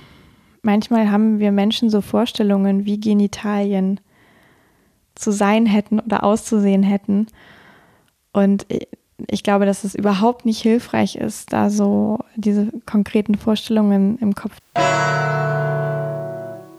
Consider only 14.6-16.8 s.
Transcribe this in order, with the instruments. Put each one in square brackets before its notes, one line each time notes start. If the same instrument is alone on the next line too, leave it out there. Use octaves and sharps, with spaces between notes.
[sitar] A#2 F#3 E4 [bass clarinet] D3 [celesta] F5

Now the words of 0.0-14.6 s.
manchmal haben wir Menschen so Vorstellungen, wie Genitalien zu sein hätten oder auszusehen hätten. Und ich glaube, dass es überhaupt nicht hilfreich ist, da so diese konkreten Vorstellungen im Kopf